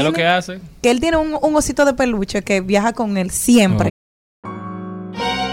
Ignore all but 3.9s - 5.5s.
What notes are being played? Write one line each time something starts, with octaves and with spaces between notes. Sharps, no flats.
G#2 F#3 C#6
C2 A#4 C5 F#5